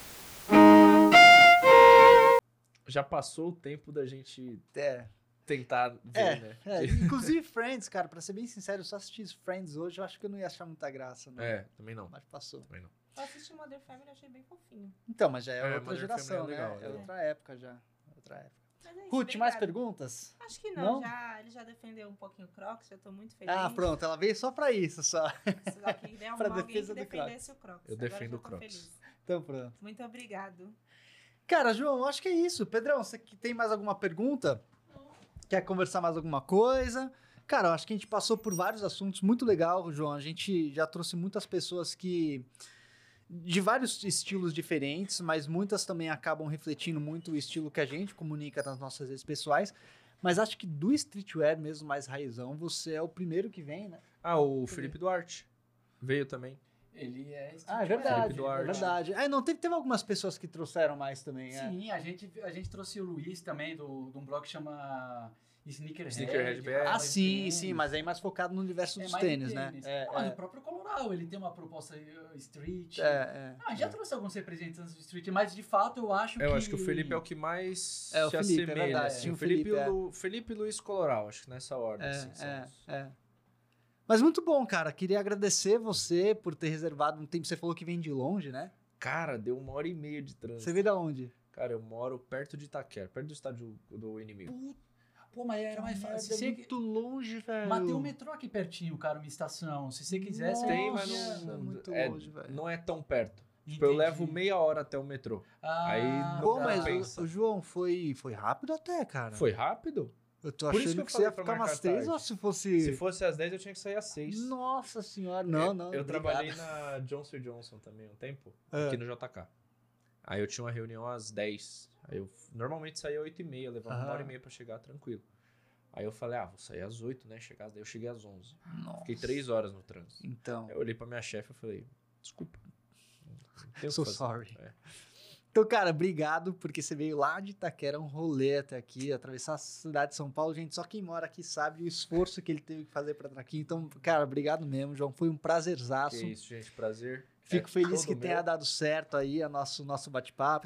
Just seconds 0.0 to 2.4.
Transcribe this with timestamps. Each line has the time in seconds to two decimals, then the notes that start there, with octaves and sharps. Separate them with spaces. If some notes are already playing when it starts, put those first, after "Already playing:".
0.50 G#3 D#4
1.12 F5
1.63 A#4 C5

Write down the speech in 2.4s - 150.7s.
Já passou o tempo da gente É, tentar ver, É, né? é, inclusive Friends, cara, pra ser bem sincero, eu só assisti Friends hoje, eu acho que eu não ia achar muita graça, não. É, também não. Mas passou. Também não. Eu assisti Modern Family e achei bem fofinho. Então, mas já é, É, outra geração, Family é né? legal, é é. outra época já. Outra época. Mas é Ruth, mais perguntas? Acho que não, Não? Já, ele já defendeu um pouquinho o Crocs, já tô muito feliz. Ah, pronto, ela veio só pra isso, só. Só que né, Pra alguém defesa que do Crocs. o Crocs. Eu Agora defendo já o tô Crocs. feliz. Então pronto. Muito obrigado. Cara, João, eu acho que é isso. Pedrão, você que tem mais alguma pergunta? Quer conversar mais alguma coisa? Cara, eu acho que a gente passou por vários assuntos muito legal, João. A gente já trouxe muitas pessoas que de vários estilos diferentes, mas muitas também acabam refletindo muito o estilo que a gente comunica nas nossas redes pessoais. Mas acho que do streetwear mesmo mais raizão, você é o primeiro que vem, né? Ah, o Felipe Duarte veio também. Ele é Ah, é streetwear, verdade. Felipe É verdade. Ah, não, teve, teve algumas pessoas que trouxeram mais também. é. Sim, a gente, a gente trouxe o Luiz também, do, de um blog que chama Sneakerhead. Sneakerhead BR. Ah, de sim, tênis. sim, mas aí mais focado no universo É dos mais de tênis, né? tênis. É, mas é, o próprio Coloral, ele tem uma proposta uh, street. é, é. Ah, já trouxe alguns representantes do street, mas de fato eu acho que... Eu acho que o Felipe é o que mais É, o se Felipe, é assemelha. verdade, assim. sim, O o Felipe, Felipe, é. Lu- Felipe e Luiz Coloral, acho que nessa ordem. É, assim, são é, os- é. Mas muito bom, cara. Queria agradecer você por ter reservado um tempo. Você falou que vem de longe, né? Cara, deu uma hora e meia de trânsito. Você veio da onde? Cara, eu moro perto de Itaquera, perto do estádio do inimigo. Pô, mas era mais fácil. Se É você... muito longe, velho. Mas tem um metrô aqui pertinho, cara, uma estação. Se você quiser, você Tem, mas Nossa, não, é muito é- longe, velho. não é tão perto. Tipo, eu levo meia hora até o metrô. Ah, Aí não Pô, dá. mas o, o João foi, foi rápido até, cara. Foi rápido? Eu tô Por isso achando que que, eu você ia ficar umas três tarde. ou se fosse. Se fosse às 10, eu tinha que sair às 6. Nossa senhora, não, não. Eu obrigado. trabalhei na Johnson Johnson também um tempo, Ah. aqui no JK. Aí eu tinha uma reunião às 10. Aí eu normalmente saía às 8 e meia, levava uma hora e meia pra chegar tranquilo. Aí eu falei, ah, vou sair às 8, né? Chegar às 10. Eu cheguei às 11. Nossa. Fiquei 3 horas no trânsito. Então, Aí eu olhei pra minha chefe e falei, desculpa. So que sorry. É. Então, cara, obrigado porque você veio lá de Itaquera, um rolê até aqui, atravessar a cidade de São Paulo. Gente, só quem mora aqui sabe o esforço que ele teve que fazer pra estar aqui. Então, cara, obrigado mesmo, João. Foi um prazerzaço. Que isso, gente. Prazer. Fico É feliz que tenha meu. dado certo aí a nosso, nosso bate-papo.